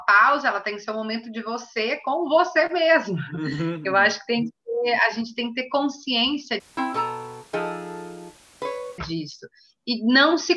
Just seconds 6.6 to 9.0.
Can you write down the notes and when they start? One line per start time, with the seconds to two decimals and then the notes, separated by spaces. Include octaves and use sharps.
6.77 C4 E4
6.94 B2 A4 A5 A#5
7.53 F3 D#4 G#4 A4
8.62 B4 C#5